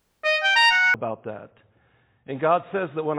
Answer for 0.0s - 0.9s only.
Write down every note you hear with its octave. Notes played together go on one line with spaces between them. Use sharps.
D#5
G5
A#5
F#5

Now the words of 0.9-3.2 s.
about that. And God says that when